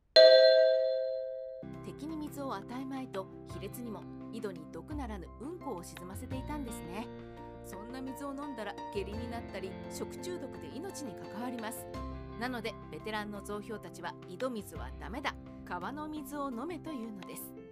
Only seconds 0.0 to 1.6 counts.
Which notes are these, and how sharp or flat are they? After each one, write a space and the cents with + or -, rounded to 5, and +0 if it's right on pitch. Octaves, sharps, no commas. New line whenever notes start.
C5 +0 E5 -40